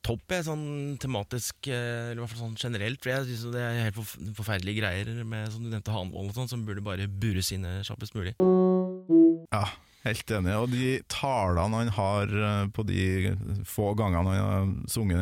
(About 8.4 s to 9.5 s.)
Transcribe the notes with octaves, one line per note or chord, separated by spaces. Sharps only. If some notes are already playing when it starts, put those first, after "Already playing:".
Already playing: F#3
E3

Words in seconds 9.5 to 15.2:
Ja, helt enig. Og de talene han har eh, på de få gangene han har sunget